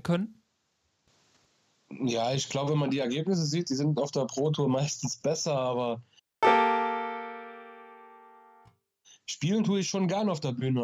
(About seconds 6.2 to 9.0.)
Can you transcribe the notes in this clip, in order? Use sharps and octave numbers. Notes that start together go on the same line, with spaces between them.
A#3 G4 A4